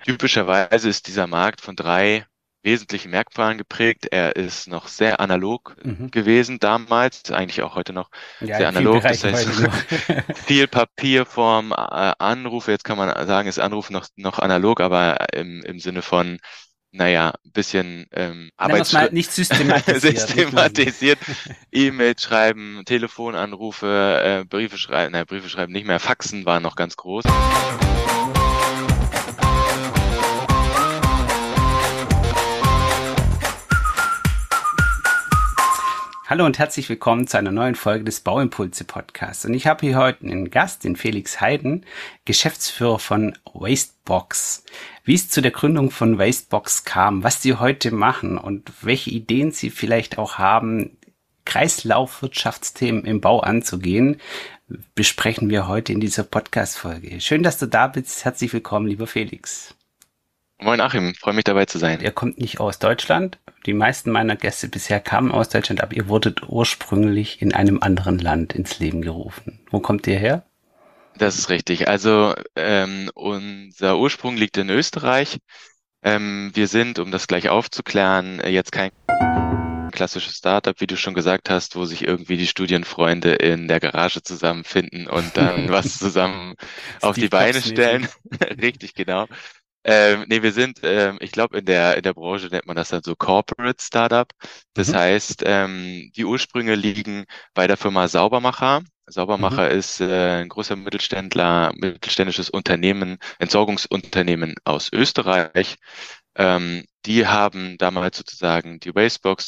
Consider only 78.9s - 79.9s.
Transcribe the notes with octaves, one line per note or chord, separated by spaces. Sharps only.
F5
E2 F#5
E2
E2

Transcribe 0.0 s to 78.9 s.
typischerweise ist dieser Markt von drei wesentlichen Merkmalen geprägt. Er ist noch sehr analog mhm. gewesen damals, eigentlich auch heute noch ja, sehr analog. Das heißt, viel Papierform, äh, Anrufe, jetzt kann man sagen, ist Anruf noch, noch analog, aber im, im Sinne von naja, ein bisschen ähm, Arbeitsschritt nicht systematisiert. systematisiert. E-Mail schreiben, Telefonanrufe, äh, Briefe schreiben, naja, Briefe schreiben nicht mehr, Faxen waren noch ganz groß. Hallo und herzlich willkommen zu einer neuen Folge des Bauimpulse Podcasts. Und ich habe hier heute einen Gast, den Felix Heiden, Geschäftsführer von Wastebox. Wie es zu der Gründung von Wastebox kam, was sie heute machen und welche Ideen sie vielleicht auch haben, Kreislaufwirtschaftsthemen im Bau anzugehen, besprechen wir heute in dieser Podcast-Folge. Schön, dass du da bist. Herzlich willkommen, lieber Felix. Moin Achim, freue mich dabei zu sein. Ihr kommt nicht aus Deutschland. Die meisten meiner Gäste bisher kamen aus Deutschland, aber ihr wurdet ursprünglich in einem anderen Land ins Leben gerufen. Wo kommt ihr her? Das ist richtig. Also ähm, unser Ursprung liegt in Österreich. Ähm, wir sind, um das gleich aufzuklären, jetzt kein